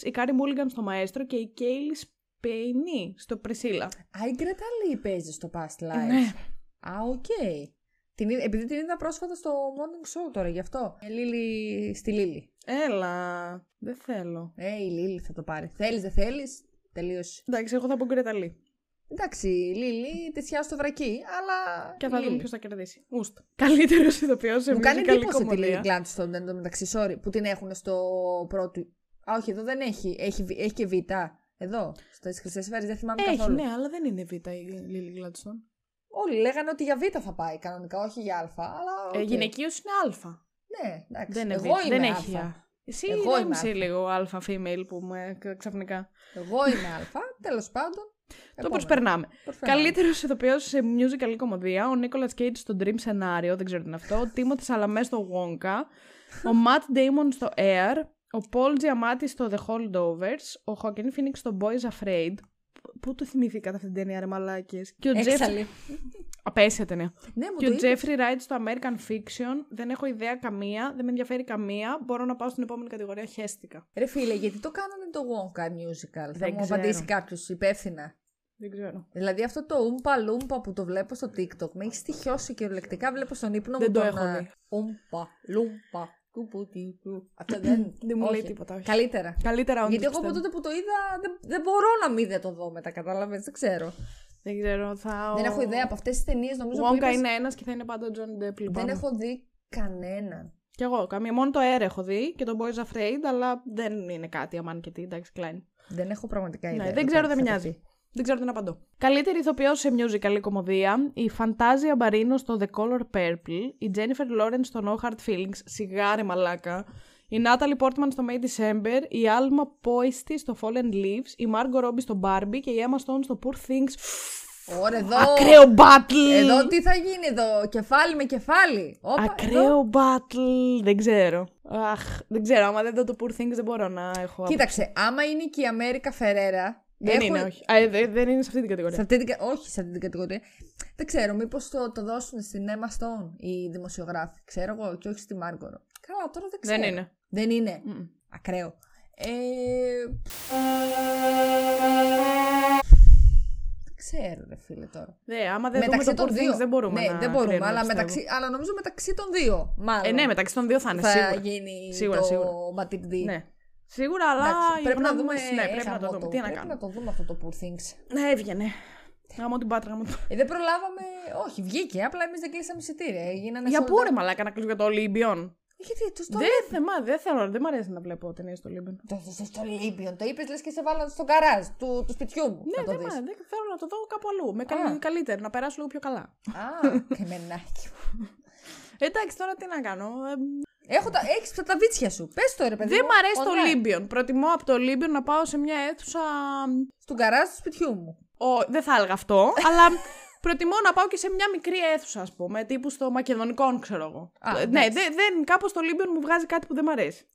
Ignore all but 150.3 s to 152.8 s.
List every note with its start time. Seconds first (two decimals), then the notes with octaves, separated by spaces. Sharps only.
150.51 C4
150.93 C4
151.77 C4
152.20 C#4